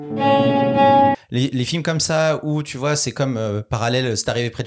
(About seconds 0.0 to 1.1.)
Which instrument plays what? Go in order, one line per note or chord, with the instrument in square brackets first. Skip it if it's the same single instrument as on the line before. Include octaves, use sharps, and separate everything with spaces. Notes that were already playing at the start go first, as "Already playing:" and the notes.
Already playing: [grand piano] D3
A2
[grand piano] A#2 [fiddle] C#4
[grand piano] B2
C3
C#3
B2
G#2
[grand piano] G2 [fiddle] C#4